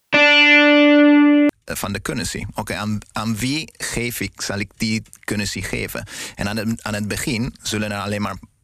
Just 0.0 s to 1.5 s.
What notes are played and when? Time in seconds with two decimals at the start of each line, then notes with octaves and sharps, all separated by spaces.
0.14 D4